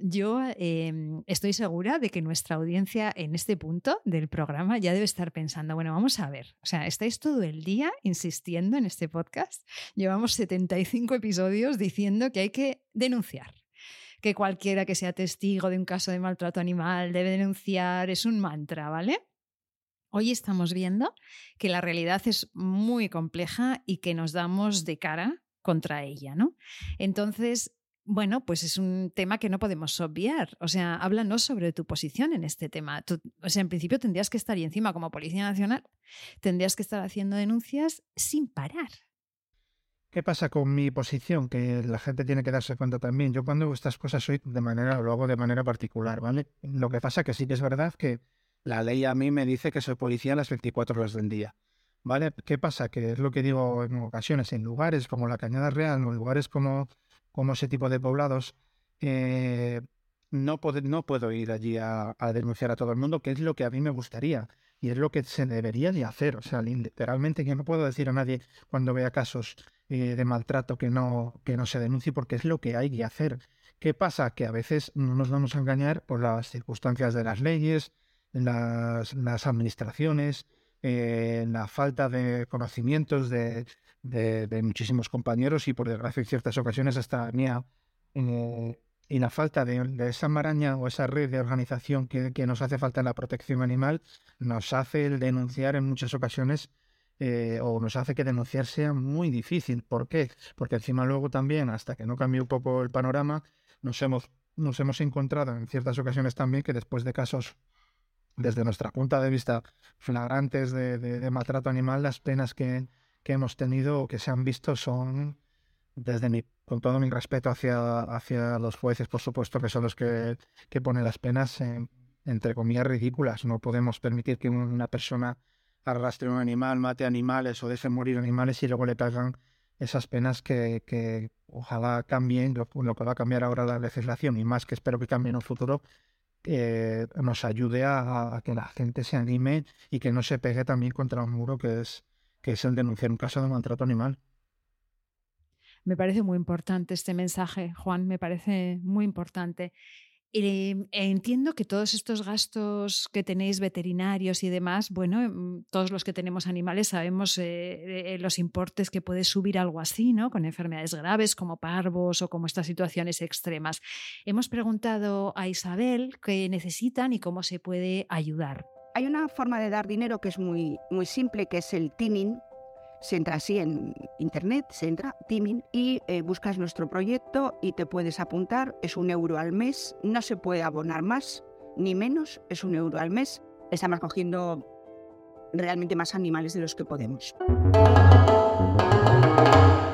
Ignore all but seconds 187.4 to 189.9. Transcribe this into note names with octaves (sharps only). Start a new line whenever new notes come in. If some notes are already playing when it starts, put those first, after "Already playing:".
Already playing: F#4
E2
F#2
A3
F#2
B3
F#2 C#4
B3
A3
F#2
G#2
F#3
A2 G#3
A2
F#3
B2
D#3
D#3
C#3
F#2 D#3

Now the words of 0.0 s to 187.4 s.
Yo eh, estoy segura de que nuestra audiencia en este punto del programa ya debe estar pensando, bueno, vamos a ver, o sea, estáis todo el día insistiendo en este podcast. Llevamos 75 episodios diciendo que hay que denunciar que cualquiera que sea testigo de un caso de maltrato animal debe denunciar, es un mantra, ¿vale? Hoy estamos viendo que la realidad es muy compleja y que nos damos de cara contra ella, ¿no? Entonces, bueno, pues es un tema que no podemos obviar. O sea, háblanos sobre tu posición en este tema. o sea, en principio tendrías que estar encima como Policía Nacional, tendrías que estar haciendo denuncias sin parar. ¿Qué pasa con mi posición? Que la gente tiene que darse cuenta también. Yo cuando hago estas cosas soy de manera, lo hago de manera particular, ¿vale? Lo que pasa que sí que es verdad que la ley a mí me dice que soy policía las 24 horas del día. ¿Vale? ¿Qué pasa? Que es lo que digo en ocasiones, en lugares como la Cañada Real, en lugares como, como ese tipo de poblados, eh, no, puedo, no puedo ir allí a, a, denunciar a todo el mundo, que es lo que a mí me gustaría y es lo que se debería de hacer. O sea, literalmente que no puedo decir a nadie cuando vea casos eh, de maltrato que no, que no se denuncie porque es lo que hay que hacer. ¿Qué pasa? Que a veces no nos vamos a engañar por las circunstancias de las leyes, las, las administraciones, eh, la falta de conocimientos de, de, muchísimos compañeros y por desgracia en ciertas ocasiones hasta mía. Eh, y la falta de, esa maraña o esa red de organización que, que, nos hace falta en la protección animal nos hace el denunciar en muchas ocasiones eh, o nos hace que denunciar sea muy difícil. ¿Por qué? Porque encima luego también, hasta que no cambie un poco el panorama, nos hemos, nos hemos encontrado en ciertas ocasiones también que después de casos, desde nuestra punto de vista, flagrantes de, de, maltrato animal, las penas que, que hemos tenido o que se han visto son, desde mi, con todo mi respeto hacia, hacia los jueces, por supuesto, que son los que, que ponen las penas, entre comillas, ridículas. No podemos permitir que una persona arrastre un animal, mate animales o deje morir animales y luego le caigan esas penas que, ojalá cambien, lo, que va a cambiar ahora la legislación y más que espero que cambie en un futuro, nos ayude a, a, que la gente se anime y que no se pegue también contra un muro que es, que es el denunciar un caso de maltrato animal. Me parece muy importante este mensaje, Juan, me parece muy importante. Eh, entiendo que todos estos gastos que tenéis veterinarios y demás, bueno, mm, todos los que tenemos animales sabemos eh, eh, los importes que puede subir algo así, ¿no? Con enfermedades graves como parvos o como estas situaciones extremas. Hemos preguntado a Isabel qué necesitan y cómo se puede ayudar. Hay una forma de dar dinero que es muy, muy simple, que es el teaming, se entra así en internet, se entra Teaming y eh, buscas nuestro proyecto y te puedes apuntar. Es un euro al mes, no se puede abonar más ni menos, es un euro al mes. Estamos cogiendo realmente más animales de los que podemos.